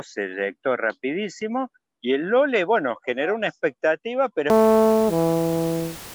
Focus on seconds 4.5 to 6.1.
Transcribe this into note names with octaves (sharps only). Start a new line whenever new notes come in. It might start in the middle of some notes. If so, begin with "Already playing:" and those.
Already playing: A3
E3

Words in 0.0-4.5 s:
se eyectó rapidísimo y el Lole, bueno, generó una expectativa, pero